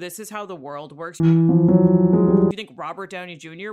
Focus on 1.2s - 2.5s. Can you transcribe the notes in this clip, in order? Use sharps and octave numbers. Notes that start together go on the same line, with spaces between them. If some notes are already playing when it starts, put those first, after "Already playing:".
Already playing: E3
F3
F#3
G#3
G3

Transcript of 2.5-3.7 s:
You think Robert Downey Jr.